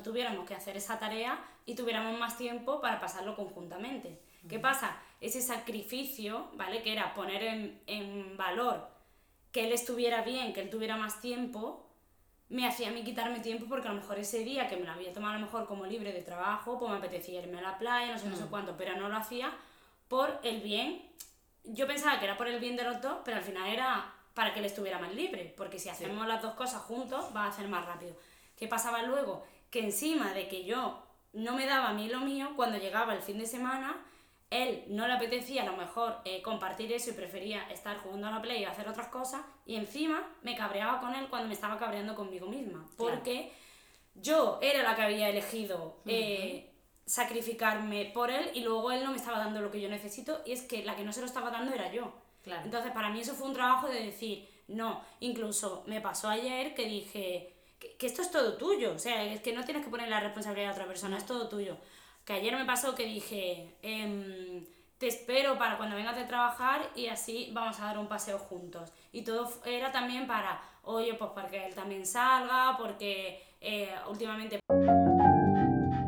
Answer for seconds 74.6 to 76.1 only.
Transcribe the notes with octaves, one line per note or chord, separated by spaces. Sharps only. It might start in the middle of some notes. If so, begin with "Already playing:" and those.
F#2 C#5
F#2 F5
F3 F#5
G#5
G1 G5
G3
C2
F1